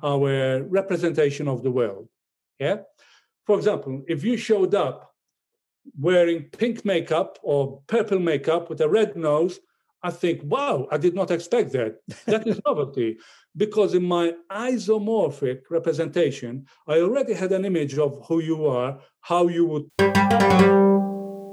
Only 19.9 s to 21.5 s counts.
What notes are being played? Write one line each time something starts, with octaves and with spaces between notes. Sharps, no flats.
G3
G3
A#3
G3
F#3
G3